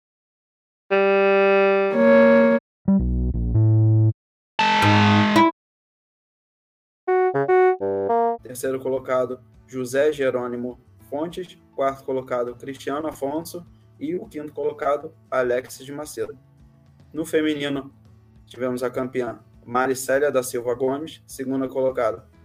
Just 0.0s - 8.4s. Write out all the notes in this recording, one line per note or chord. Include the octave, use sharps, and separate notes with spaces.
G3
A#3 C#5
G3
B1
A#1
A2
G#3 A5
G#2
E4
F#4
C#3
F#4
G2
A#3